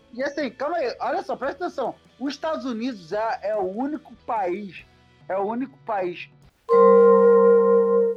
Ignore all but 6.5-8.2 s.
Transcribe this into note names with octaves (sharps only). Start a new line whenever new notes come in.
G3 A#4 C5 C6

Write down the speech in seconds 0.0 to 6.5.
E assim, calma aí, olha só, presta atenção. Os Estados Unidos é, é o único país, é o único país